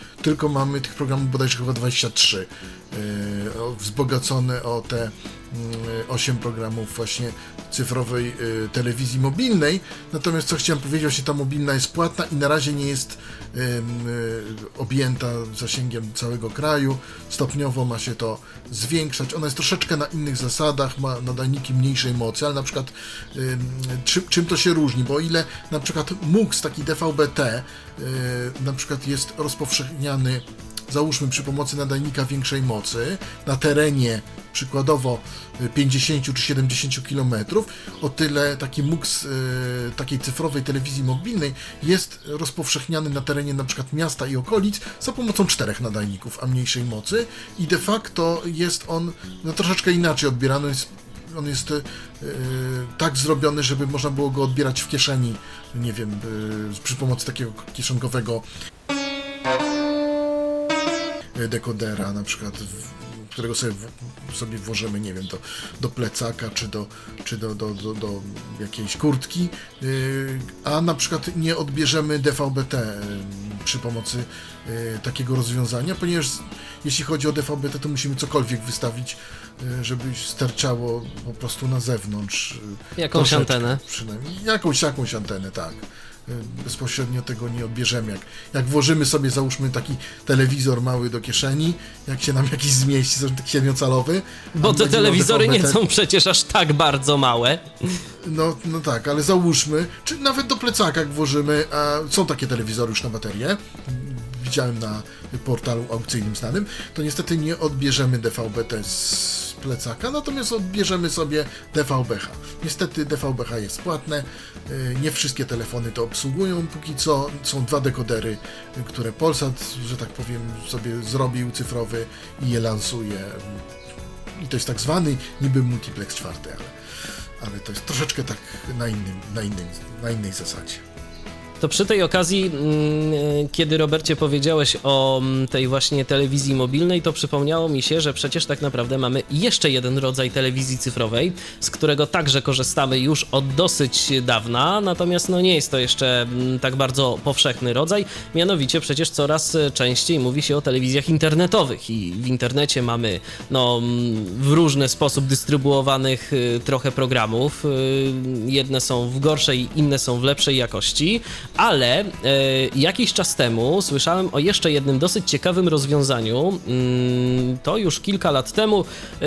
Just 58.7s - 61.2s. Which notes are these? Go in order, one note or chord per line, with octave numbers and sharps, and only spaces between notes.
C#4
B2
D4
D#4
E4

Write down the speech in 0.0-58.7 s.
tylko mamy tych programów bodajże chyba 23 e, wzbogacone o te 8 mm, programów właśnie cyfrowej y, telewizji mobilnej. Natomiast co chciałem powiedzieć, że ta mobilna jest płatna i na razie nie jest y, objęta zasięgiem całego kraju. Stopniowo ma się to zwiększać. Ona jest troszeczkę na innych zasadach, ma nadajniki mniejszej mocy, ale na przykład y, czym, czym to się różni? Bo o ile na przykład MUX, taki DVB-T, na przykład jest rozpowszechniany załóżmy przy pomocy nadajnika większej mocy na terenie przykładowo 50 czy 70 km, o tyle taki MUX y, takiej cyfrowej telewizji mobilnej jest rozpowszechniany na terenie przykład miasta i okolic za pomocą czterech nadajników, a mniejszej mocy i de facto jest on no, troszeczkę inaczej odbierany, jest on jest yy, tak zrobiony, żeby można było go odbierać w kieszeni, nie wiem, przy pomocy takiego kieszonkowego